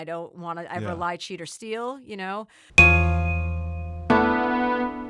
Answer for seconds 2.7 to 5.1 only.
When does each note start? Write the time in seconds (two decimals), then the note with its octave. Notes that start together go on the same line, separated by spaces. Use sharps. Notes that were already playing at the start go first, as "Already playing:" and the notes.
2.78 E2 F3 C#5 F5 D#7
4.10 A3 B3 D4 E4